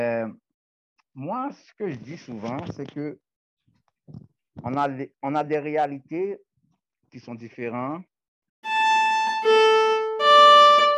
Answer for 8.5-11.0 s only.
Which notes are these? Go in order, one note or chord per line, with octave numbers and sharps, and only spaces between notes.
A5
A4
D5